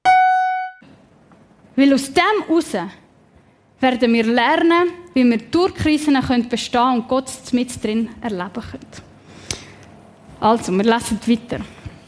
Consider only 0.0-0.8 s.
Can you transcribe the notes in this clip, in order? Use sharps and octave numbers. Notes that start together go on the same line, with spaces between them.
F#5